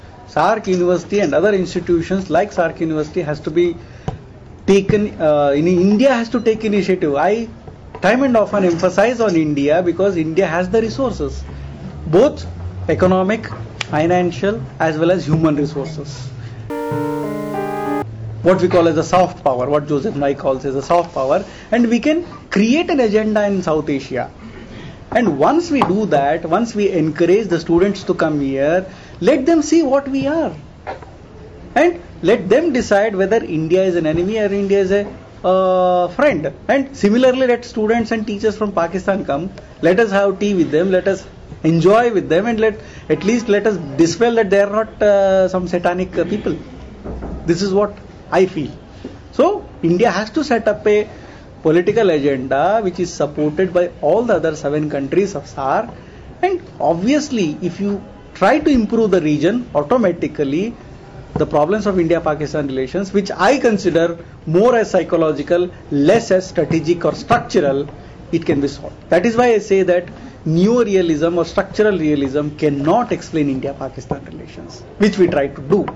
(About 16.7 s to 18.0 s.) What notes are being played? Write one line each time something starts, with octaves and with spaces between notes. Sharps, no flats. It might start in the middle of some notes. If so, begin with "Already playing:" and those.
Already playing: D4 A#4
D3
G#3
G4 G#4
D4